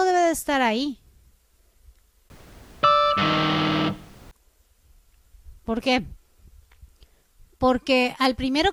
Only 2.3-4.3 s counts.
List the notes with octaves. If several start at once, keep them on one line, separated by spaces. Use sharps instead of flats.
D5 D6 E6
G2 D#3